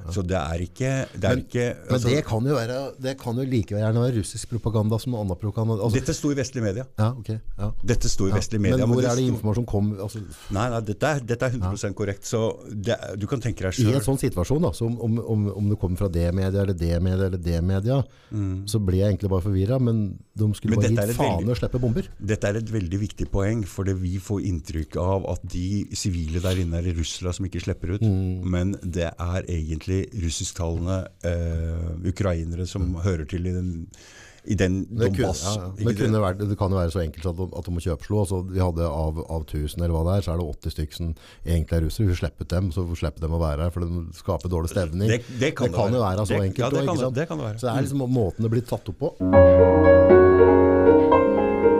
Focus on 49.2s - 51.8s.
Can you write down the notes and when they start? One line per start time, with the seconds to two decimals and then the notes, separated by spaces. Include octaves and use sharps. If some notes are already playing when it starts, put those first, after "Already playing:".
Already playing: F#2
49.33 F2 C#5
49.59 A#4
49.71 D#3
49.84 C#5
50.09 F2 F#4
50.38 A#4
50.48 C#4 G#4
50.86 D#3 A#4
51.12 C5
51.25 G#3
51.37 G#4
51.63 D#3 A#4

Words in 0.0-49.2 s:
Så det er ikke, det er ikke Men altså, det kan være Det kan jo like gjerne være russisk propaganda som noe annet propaganda. Altså, Dette sto i vestlige media. ja, ok. Ja. Dette sto i vestlige media. Men hvor det er det sto- informasjon kom altså, Nei, nei dette, er, dette er 100 korrekt. Så det, du kan tenke deg I en sånn situasjon, da, så om, om, om, det kommer fra det media eller det media eller det media, så blir jeg egentlig bare forvirra. Men de skulle Mm. Men bare gitt faen veldig- å slippe bomber. Dette er et veldig viktig poeng, for vi får inntrykk av at de sivile der inne er russere som ikke slipper ut. Mm. Men det er egentlig russisktalende eh, ukrainere som hører til i den, i den Det, kunne, ja, ja. det? kunne vært, det kan jo være så enkelt at at de må kjøpslå. Altså, vi hadde av, av 1000 eller hva det er, så er det 80 stykker som egentlig er russere. Vi slipper dem, så slipper dem å være her, for de skaper dårlig stevning. Det- det kan det jo være. så enkelt. ja, det også, kan det- kan det være. Så det er liksom måten det blir tatt opp på.